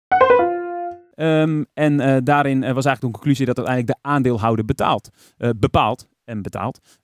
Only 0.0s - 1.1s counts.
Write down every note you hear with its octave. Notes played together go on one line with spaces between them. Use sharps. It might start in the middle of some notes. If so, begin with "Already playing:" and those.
F#5
C5
B4
F4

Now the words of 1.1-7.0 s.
Um, en daarin was eigenlijk de conclusie dat uiteindelijk de aandeelhouder betaalt, bepaalt en betaalt.